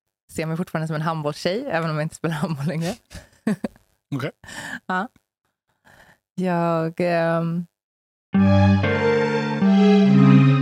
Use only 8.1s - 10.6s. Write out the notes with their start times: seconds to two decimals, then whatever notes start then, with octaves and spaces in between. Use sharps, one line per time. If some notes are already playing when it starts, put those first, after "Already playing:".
8.34 G2 G3 D5 G#5
8.83 D3 A3 A#4 C5 A5
9.62 G3 G#4 E5 G5
10.02 C#3 C4 D#6